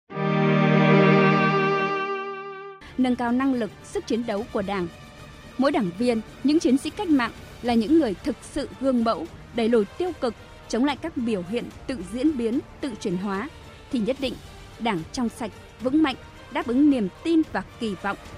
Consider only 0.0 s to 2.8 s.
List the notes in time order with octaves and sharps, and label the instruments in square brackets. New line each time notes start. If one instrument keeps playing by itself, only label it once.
[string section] D#3 G3 A#3 [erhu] G4